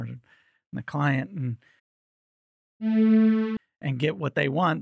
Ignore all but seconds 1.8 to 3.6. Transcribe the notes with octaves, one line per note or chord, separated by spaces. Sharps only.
A3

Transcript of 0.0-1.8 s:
and the client, and